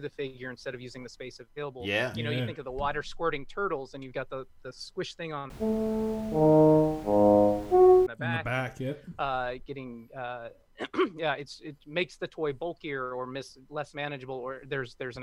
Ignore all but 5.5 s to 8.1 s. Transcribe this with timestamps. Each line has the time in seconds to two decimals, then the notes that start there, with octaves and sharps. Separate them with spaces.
5.61 A3
6.32 D#3
7.05 G#2
7.71 F#4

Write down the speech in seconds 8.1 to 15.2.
the In back. the back, yep. uh, getting uh, yeah, it's it makes the toy bulkier or miss less manageable, or there's there's an